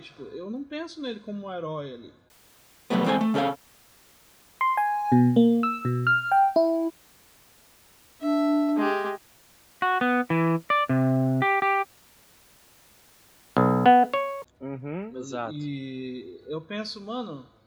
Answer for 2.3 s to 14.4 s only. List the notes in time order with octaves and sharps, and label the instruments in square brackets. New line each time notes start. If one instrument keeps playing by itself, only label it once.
[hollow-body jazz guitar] B2 F#3 G3 A3 B3
E2 G#3 C4 A4 C5 G#5
A3
C#3 C#4 A4 C#5 F5
[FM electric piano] C6
G#5
B2
A#3
E6
B2
F6
G5
E4
[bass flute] D4 [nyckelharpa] E5
[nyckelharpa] G#3 G4
[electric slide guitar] F#4
B3
E3
D5
C3
G4
G4
[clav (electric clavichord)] B1
B3
C#5